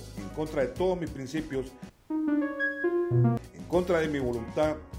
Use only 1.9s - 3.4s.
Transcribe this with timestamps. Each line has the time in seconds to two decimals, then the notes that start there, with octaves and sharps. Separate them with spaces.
2.10 D#4
2.28 D4
2.41 C#5
2.59 G#6
2.84 F4
3.11 B2
3.24 A#3